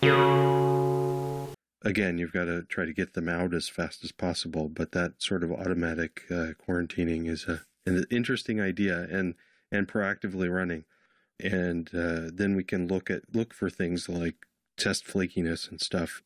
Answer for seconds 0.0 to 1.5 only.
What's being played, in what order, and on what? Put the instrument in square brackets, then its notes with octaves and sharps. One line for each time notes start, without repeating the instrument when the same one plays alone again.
[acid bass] C#3 [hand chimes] F#4 A4